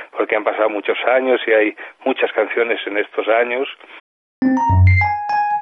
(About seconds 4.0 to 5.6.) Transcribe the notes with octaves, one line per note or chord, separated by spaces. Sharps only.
C4
A#5
F#2
C7
G#5
G#5